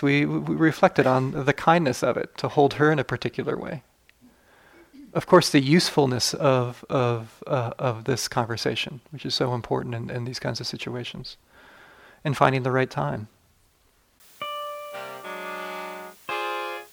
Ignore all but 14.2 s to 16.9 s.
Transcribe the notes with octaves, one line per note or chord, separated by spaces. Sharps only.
D5
C3 G3 A#3
F#3 G#3 D4
F4 G#4 C5 D5